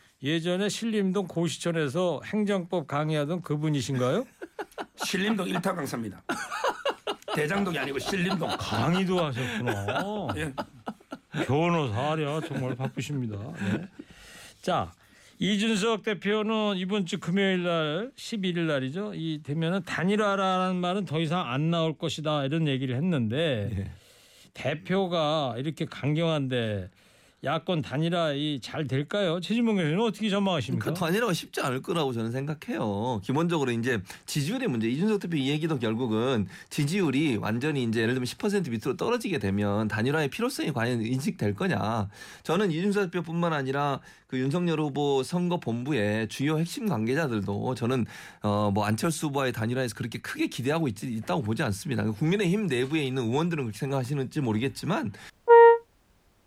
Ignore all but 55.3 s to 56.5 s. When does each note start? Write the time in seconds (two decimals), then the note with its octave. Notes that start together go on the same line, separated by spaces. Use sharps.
55.49 A#4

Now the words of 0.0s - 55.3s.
예전에 신림동 고시촌에서 행정법 강의하던 그분이신가요? 신림동 일타 강사입니다. 대장동이 아니고 신림동. 강의도 하셨구나. 예. 변호사 하랴 정말 바쁘십니다. 네. 자 이준석 대표는 이번 주 금요일 날 11일 날이죠. 이 되면은 단일화라는 말은 더 이상 안 나올 것이다 이런 얘기를 했는데 대표가 이렇게 강경한데 야권 단일화 이잘 될까요? 최진봉 교수는 어떻게 전망하십니까? 그 단일화가 쉽지 않을 거라고 저는 생각해요. 기본적으로 이제 지지율의 문제. 이준석 대표 이 얘기도 결국은 지지율이 완전히 이제 예를 들면 10% 밑으로 떨어지게 되면 단일화의 필요성이 과연 인식될 거냐. 저는 이준석 대표뿐만 아니라 그 윤석열 후보 선거 본부의 주요 핵심 관계자들도 저는 어뭐 안철수 후보와의 단일화에서 그렇게 크게 기대하고 있지, 있다고 보지 않습니다. 국민의힘 내부에 있는 의원들은 그렇게 생각하시는지 모르겠지만